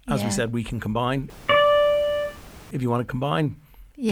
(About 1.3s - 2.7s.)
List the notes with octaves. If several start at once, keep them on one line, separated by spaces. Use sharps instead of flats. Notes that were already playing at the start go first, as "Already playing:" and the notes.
D5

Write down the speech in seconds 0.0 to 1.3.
As Yeah. we said, we can combine.